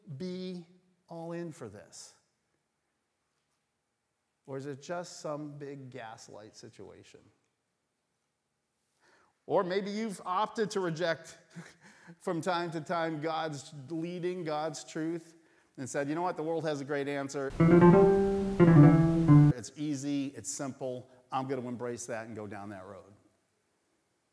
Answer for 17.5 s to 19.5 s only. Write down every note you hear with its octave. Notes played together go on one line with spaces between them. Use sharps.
E3
F3
F3
G3
F3
E3
D3
E3
D3